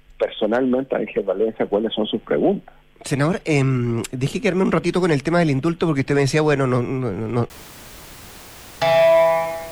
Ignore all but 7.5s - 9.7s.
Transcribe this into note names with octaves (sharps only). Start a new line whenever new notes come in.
E3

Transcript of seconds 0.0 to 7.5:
personalmente a Ángel Valencia cuáles son sus preguntas. Senador, eh, dije quedarme un ratito con el tema del indulto porque usted me decía, bueno, no,